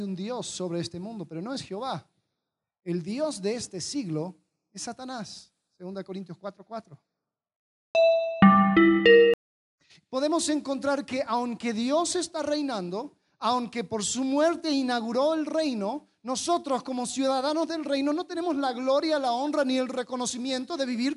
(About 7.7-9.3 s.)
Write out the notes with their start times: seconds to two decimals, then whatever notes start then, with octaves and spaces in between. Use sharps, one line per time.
7.95 E5
8.42 G3
8.77 E4
9.06 A#4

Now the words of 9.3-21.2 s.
Podemos encontrar que aunque Dios está reinando, aunque por su muerte inauguró el reino, nosotros como ciudadanos del reino no tenemos la gloria, la honra ni el reconocimiento de vivir